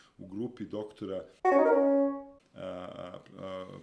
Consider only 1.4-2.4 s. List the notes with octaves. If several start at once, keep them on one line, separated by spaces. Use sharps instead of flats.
F#4
C#4
D#4
A#4
C#4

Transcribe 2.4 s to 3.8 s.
a, a, a,